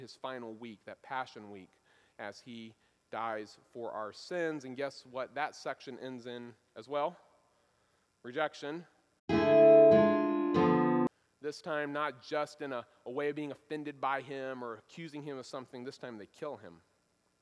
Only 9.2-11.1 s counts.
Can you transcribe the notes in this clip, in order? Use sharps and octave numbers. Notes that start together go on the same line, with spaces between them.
D3 A3 E4 G#4
G#3 D4 F4
D3 F3 B3